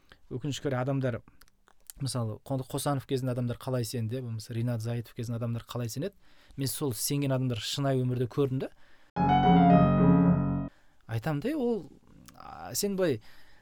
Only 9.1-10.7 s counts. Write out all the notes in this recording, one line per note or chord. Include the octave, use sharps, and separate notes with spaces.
F#1 G#5
F#5
F2 C#3 F#5
F5
F#1 D#5
F2 C#3
F#1